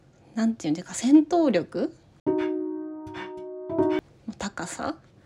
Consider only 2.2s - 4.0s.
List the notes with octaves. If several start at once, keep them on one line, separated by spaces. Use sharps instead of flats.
D#4 F#4
E4
D#4 F#4